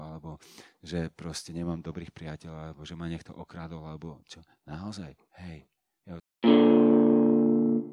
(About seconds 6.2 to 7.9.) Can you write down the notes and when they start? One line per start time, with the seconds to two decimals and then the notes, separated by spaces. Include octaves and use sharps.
6.44 A#2 D3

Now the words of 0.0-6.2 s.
alebo že proste nemám dobrých priateľov, alebo že ma niekto okrádol, alebo čo. Naozaj, hej, jeho